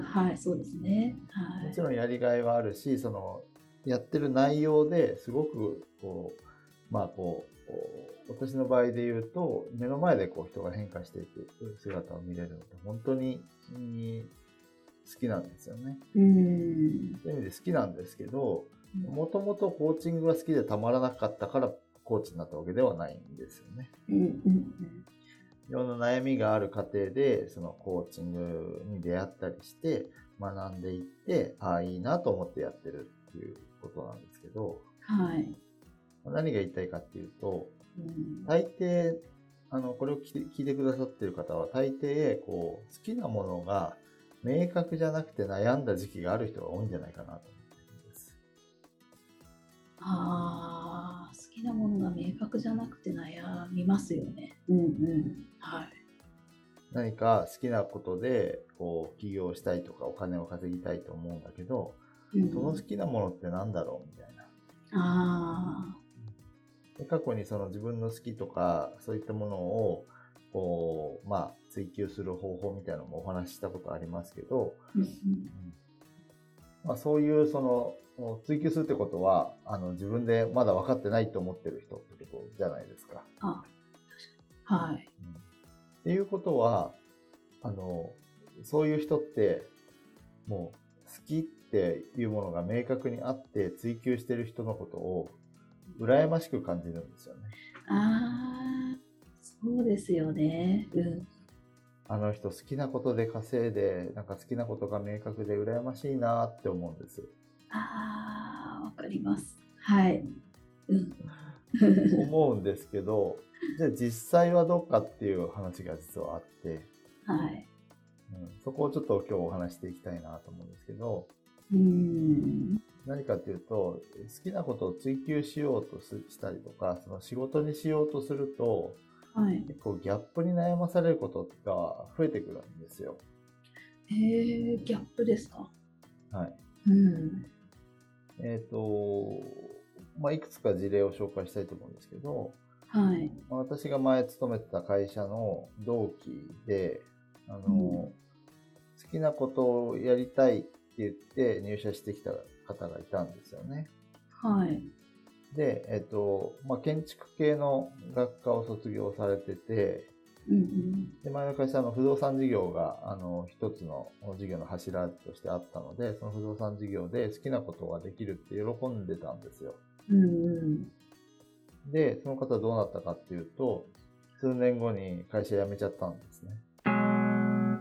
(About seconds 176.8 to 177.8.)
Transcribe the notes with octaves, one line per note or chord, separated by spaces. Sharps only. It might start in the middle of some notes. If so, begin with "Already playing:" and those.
B2 F#3 G#3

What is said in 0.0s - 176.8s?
はい、そうですね。はい。もちろんやりがいはあるし、その、やってる内容ですごく、こう、まあこう、私の場合で言うと、目の前でこう人が変化していく姿を見れるのって本当にうん好きなんですよね。うん。そういう意味で好きなんですけど、もともとコーチングが好きでたまらなかったからコーチになったわけではないんですよね。うん。うん。いろんな悩みがある過程で、そのコーチングに出会ったりして、学んでいって、ああ、いいなと思ってやってるっていうことなんですけど、はい。何が言いたいかっていうと、うん。大抵、あの、これを聞いて聞いてくださってる方は、大抵、こう、好きなものが明確じゃなくて悩んだ時期がある人が多いんじゃないかなと思ってるんです。ああ、好きなものが明確じゃなくて悩みますよね。うんうん。はい。何か好きなことで、こう、起業したいとかお金を稼ぎたいと思うんだけど、うん、その好きなものって何だろうみたいな。あで過去にその自分の好きとか、そういったものを、こう、まあ、追求する方法みたいなのもお話ししたことありますけど、あ。うんまあ、そういうその、追求するってことは、あの、自分でまだ分かってないと思ってる人ってことじゃないですか。あはい。うんっていうことは、あの、そういう人って、もう、好きっていうものが明確にあって追求してる人のことを、羨ましく感じるんですよね。ああ、そうですよね。うん。あの人好きなことで稼いで、なんか好きなことが明確で羨ましいなって思うんです。ああ、わかります。はい。うん。思うんですけど、じゃあ実際はどうかっていう話が実はあって、はい。うん、そこをちょっと今日お話していきたいなと思うんですけど、うん。何かっていうと、好きなことを追求しようとすしたりとか、その仕事にしようとすると、はい。結構ギャップに悩まされることが増えてくるんですよ。えー、ギャップですか？はい。うん。えっ、と、まあ、いくつか事例を紹介したいと思うんですけど、はい。まあ私が前勤めてた会社の同期で、あの、うん好好きなことをやりたいって言って入社してきた方がいたんですよね。はい。で、えっと、まあ、建築系の学科を卒業されてて、うんうん。で、前の会社の不動産事業が、あの、一つの事業の柱としてあったので、その不動産事業で好きなことができるって喜んでたんですよ。うんうん。で、その方どうなったかっていうと、数年後に会社辞めちゃったんですね。